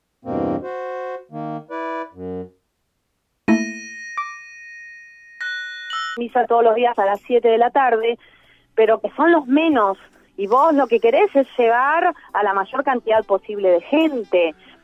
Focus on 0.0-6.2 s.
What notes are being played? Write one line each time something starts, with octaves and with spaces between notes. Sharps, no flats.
E2 G2 B2 A#3 C4
F#4 C5
D#3 A#3
E4 B4 D5
F#2
A3 A#3 E4 A#6 D#7
D6
F#6 A#6
E6 F#7